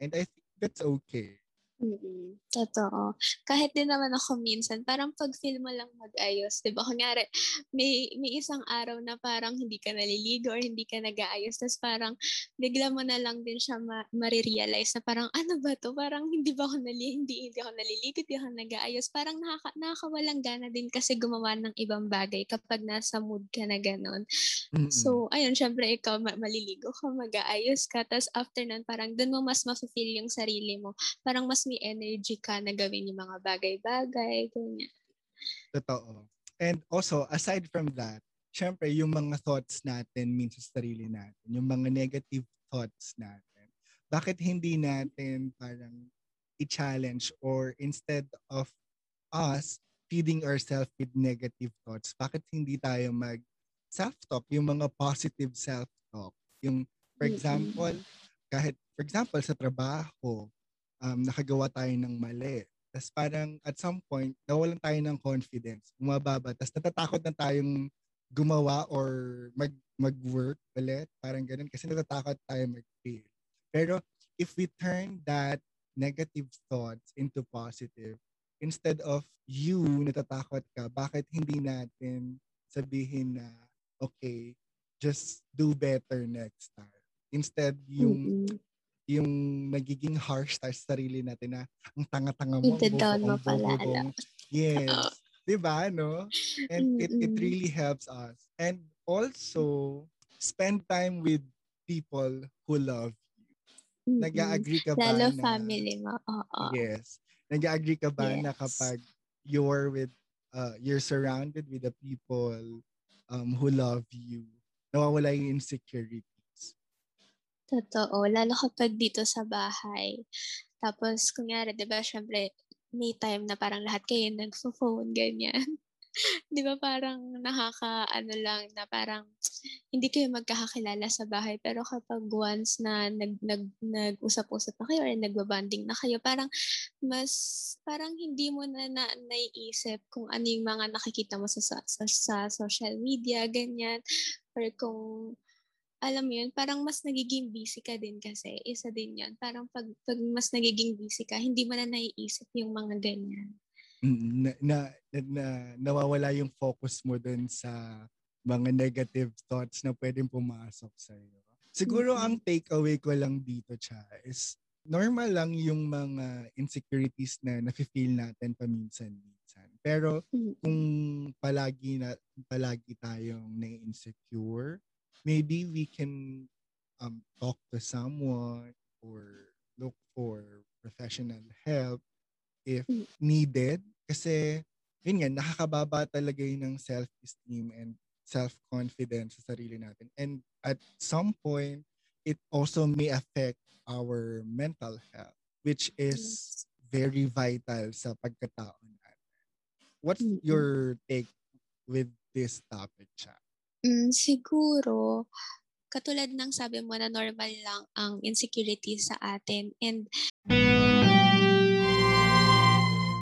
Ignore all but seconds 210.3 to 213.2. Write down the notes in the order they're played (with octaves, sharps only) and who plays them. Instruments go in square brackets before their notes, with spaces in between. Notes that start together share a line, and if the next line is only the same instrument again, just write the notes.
[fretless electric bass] A#1 [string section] G#2 [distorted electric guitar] B3
[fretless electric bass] A#2 F#3 G3 [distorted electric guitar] G4
[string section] A#1 F3 C6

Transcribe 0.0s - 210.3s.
And I think that's okay. Mm, totoo. Kahit din naman ako minsan, parang pag feel mo lang mag-ayos, di ba? Kunyari, may, may isang araw na parang hindi ka naliligo or hindi ka nag-aayos, tapos parang bigla mo na lang din siya ma- marirealize na parang, ano ba to? Parang hindi ba ako nali hindi, hindi ako naliligo, hindi ako nag-aayos. Parang nakaka, nakakawalang gana din kasi gumawa ng ibang bagay kapag nasa mood ka na gano'n. Mm-hmm. So, ayun, syempre ikaw ma- maliligo ka, mag-aayos ka, tapos after nun, parang dun mo mas ma-feel yung sarili mo. Parang mas may energy ka na gawin yung mga bagay-bagay, ganyan. Totoo. And also, aside from that, syempre, yung mga thoughts natin means sa sarili natin, yung mga negative thoughts natin, bakit hindi natin parang i-challenge or instead of us feeding ourselves with negative thoughts, bakit hindi tayo mag self-talk, yung mga positive self-talk. Yung, for example, kahit, for example, sa trabaho, um, nakagawa tayo ng mali. Tapos parang at some point, nawalan tayo ng confidence, bumababa. Tapos natatakot na tayong gumawa or mag, mag-work ulit. Parang ganun. Kasi natatakot tayo mag-fail. Pero if we turn that negative thoughts into positive, instead of you natatakot ka, bakit hindi natin sabihin na, okay, just do better next time. Instead, yung mm-hmm. Yung nagiging harsh tayo sa sarili natin na ang tanga-tanga mo, Ito mo pala. Yes. Oh. 'Di ba, no? And mm-hmm. it it really helps us. And also spend time with people who love you. Mm-hmm. Nag-agree ka ba Lalo na, family mo. Oo. Yes. Nag-agree ka ba yes. na kapag you're with uh, you're surrounded with the people um, who love you, nawawala yung insecurities. Totoo. Lalo kapag dito sa bahay. Tapos, kunyari, di ba, syempre, may time na parang lahat kayo nagpo-phone, ganyan. di ba parang nakaka, ano lang, na parang hindi kayo magkakakilala sa bahay. Pero kapag once na nag, nag, nag-usap-usap na kayo or nagbabanding na kayo, parang mas, parang hindi mo na, na naiisip kung ano yung mga nakikita mo sa, sa, sa social media, ganyan. Or kung alam mo yun, parang mas nagiging busy ka din kasi. Isa din yun. Parang pag, pag mas nagiging busy ka, hindi mo na naiisip yung mga ganyan. Na, na, na, nawawala yung focus mo dun sa mga negative thoughts na pwedeng pumasok sa iyo. Siguro mm-hmm. ang takeaway ko lang dito, Cha, is normal lang yung mga insecurities na nafe-feel natin paminsan-minsan. Pero mm-hmm. kung palagi na palagi tayong na-insecure, maybe we can um, talk to someone or look for professional help if mm. needed. Kasi, yun nga, nakakababa talaga yun ng self-esteem and self-confidence sa sarili natin. And at some point, it also may affect our mental health, which is very vital sa pagkatao natin. What's your take with this topic, Cha? Hmm, siguro katulad ng sabi mo na normal lang ang insecurity sa atin and